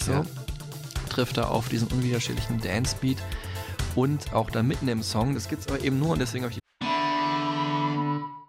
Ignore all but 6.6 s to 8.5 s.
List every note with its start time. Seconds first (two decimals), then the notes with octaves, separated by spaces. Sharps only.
6.81 D3 B3 E5 B5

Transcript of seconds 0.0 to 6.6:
So. Ja. Trifft da auf diesen unwiderstehlichen Dance-Beat. Und auch da mitten im Song, das gibt's aber eben nur, und deswegen habe ich